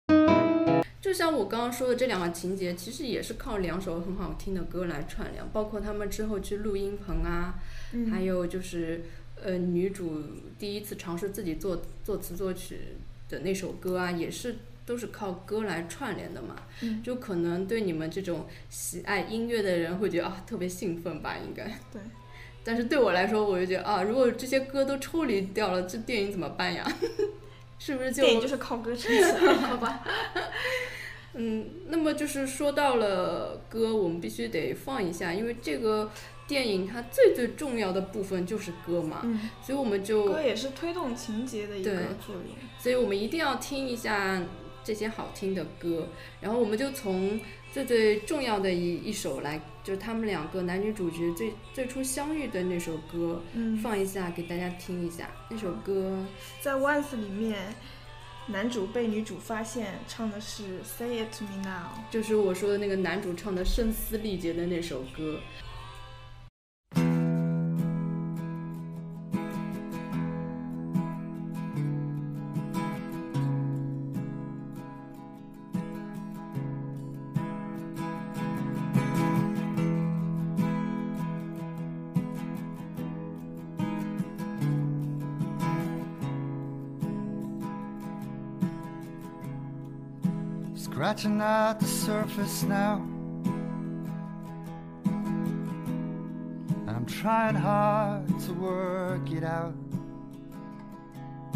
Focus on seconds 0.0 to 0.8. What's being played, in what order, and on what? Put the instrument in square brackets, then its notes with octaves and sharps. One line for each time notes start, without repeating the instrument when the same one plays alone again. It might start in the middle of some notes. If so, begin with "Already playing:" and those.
[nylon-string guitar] D#4
B2 G#3 E4
C#3 E3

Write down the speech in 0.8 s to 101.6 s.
就像我刚刚说的这两个情节，其实也是靠两首很好听的歌来串联，包括他们之后去录音棚啊，还有就是呃女主第一次尝试自己作作词作曲的那首歌啊，也是都是靠歌来串联的嘛。嗯，就可能对你们这种喜爱音乐的人会觉得啊特别兴奋吧，应该。对。但是对我来说，我就觉得啊，如果这些歌都抽离掉了，这电影怎么办呀？是不是就电影就是靠歌撑起来？好吧，嗯，那么就是说到了歌，我们必须得放一下，因为这个电影它最最重要的部分就是歌嘛，嗯，所以我们就歌也是推动情节的一个作用，所以我们一定要听一下这些好听的歌，然后我们就从。最最重要的一一首来，就是他们两个男女主角最最初相遇的那首歌，嗯放一下给大家听一下。那首歌 在《Once》里面，男主被女主发现唱的是《Say It to Me Now》，就是我说的那个男主唱的声嘶力竭的那首歌。Scratching at the surface now. And I'm trying hard to work it out.